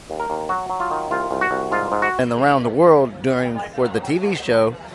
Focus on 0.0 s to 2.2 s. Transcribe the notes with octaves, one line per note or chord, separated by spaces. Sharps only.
D#2
A#4
D#2
F#3 F#4
F#3
F4
D#3
C2 F4
C2
F#4
C2
G#2 F4
G#2
F#4